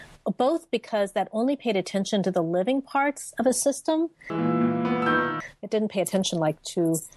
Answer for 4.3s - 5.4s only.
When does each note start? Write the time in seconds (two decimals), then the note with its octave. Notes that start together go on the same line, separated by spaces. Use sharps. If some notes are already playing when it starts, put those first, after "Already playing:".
Already playing: E3 G#3 E6
4.38 A#2
4.61 A#2
4.85 B3
5.02 E6
5.06 D#3 G6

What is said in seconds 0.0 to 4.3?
both because that only paid attention to the living parts of a system.